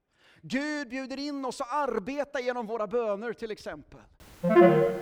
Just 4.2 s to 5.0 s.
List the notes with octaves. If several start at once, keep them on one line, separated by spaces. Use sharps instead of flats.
F3
A3
F4
F#3
D#3